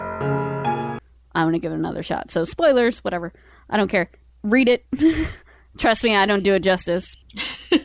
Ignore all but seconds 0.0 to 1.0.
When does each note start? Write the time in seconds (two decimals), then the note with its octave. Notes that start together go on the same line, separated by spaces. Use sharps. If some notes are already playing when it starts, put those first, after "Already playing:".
Already playing: F1
0.21 C#3
0.64 A#2 G#5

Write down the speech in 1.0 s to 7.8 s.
I'm going to give it another shot. So, spoilers, whatever. I don't care. Read it. Trust me, I don't do it justice.